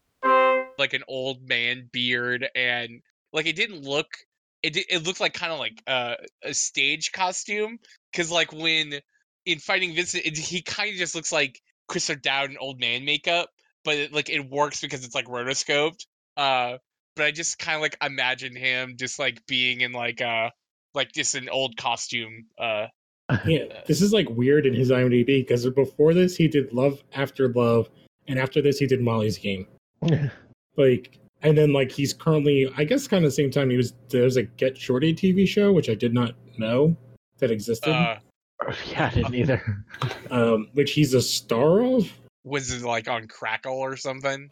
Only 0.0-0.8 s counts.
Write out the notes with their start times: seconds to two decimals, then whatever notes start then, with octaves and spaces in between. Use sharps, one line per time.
0.23 C4 G4 C5